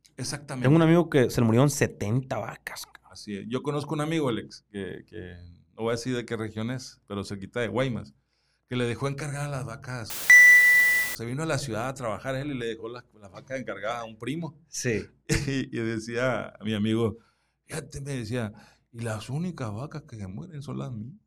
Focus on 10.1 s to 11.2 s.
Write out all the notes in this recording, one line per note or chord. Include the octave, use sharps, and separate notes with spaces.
B6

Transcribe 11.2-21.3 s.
Se vino a la ciudad a trabajar él y le dejó las las vacas encargadas a un primo. Sí. Y, y decía a mi amigo, fíjate, me decía, y las únicas vacas que se mueren son las mías.